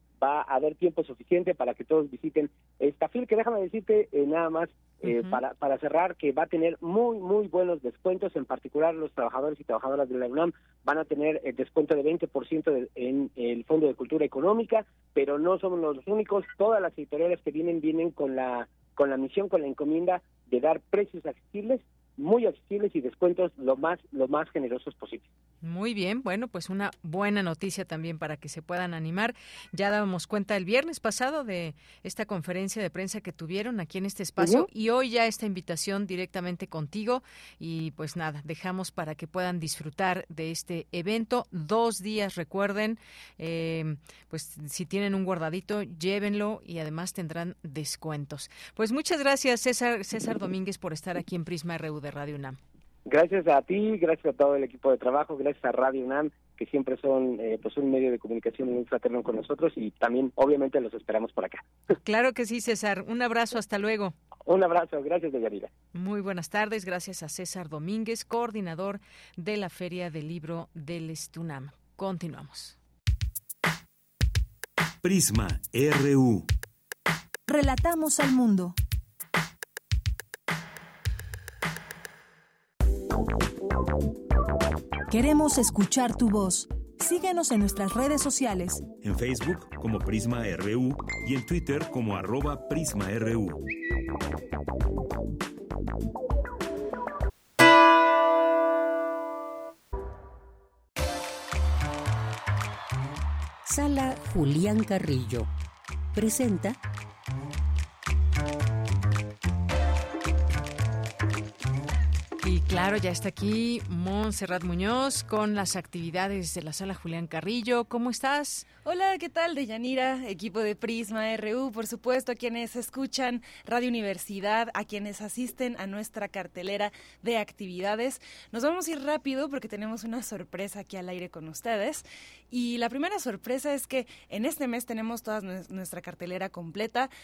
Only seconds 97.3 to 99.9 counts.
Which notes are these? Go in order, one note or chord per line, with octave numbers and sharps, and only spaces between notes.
D4 E4 B4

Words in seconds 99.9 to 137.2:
Sala Julián Carrillo presenta claro, ya está aquí Montserrat Muñoz con las actividades de la sala Julián Carrillo. ¿Cómo estás? Hola, ¿qué tal? Deyanira, equipo de Prisma RU, por supuesto, a quienes escuchan Radio Universidad, a quienes asisten a nuestra cartelera de actividades. Nos vamos a ir rápido porque tenemos una sorpresa aquí al aire con ustedes. Y la primera sorpresa es que en este mes tenemos toda nuestra cartelera completa